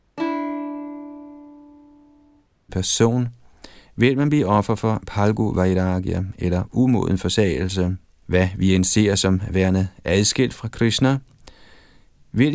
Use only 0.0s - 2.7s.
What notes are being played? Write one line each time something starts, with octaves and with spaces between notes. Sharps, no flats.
D4 E4